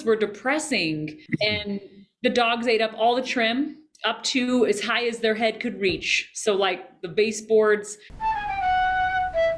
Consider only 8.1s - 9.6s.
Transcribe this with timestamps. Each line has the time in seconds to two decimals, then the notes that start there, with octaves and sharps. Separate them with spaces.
8.21 A5
8.34 G#5
8.47 G5
8.60 F#5
9.34 E5